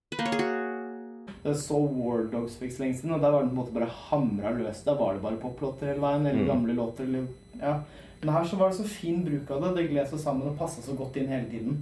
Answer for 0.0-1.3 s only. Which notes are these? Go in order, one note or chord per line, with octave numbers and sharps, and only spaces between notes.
B4
A#3
C#5
G#4
F#4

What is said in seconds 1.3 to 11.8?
Det så War Dogs for ikke så lenge siden, og der var den på en måte bare hamra løs. Da var det bare poplåter hele veien, eller Mm. gamle låter, eller ja. Men her så var det så fin bruk av det. Det gled seg sammen og passa så godt inn hele tiden.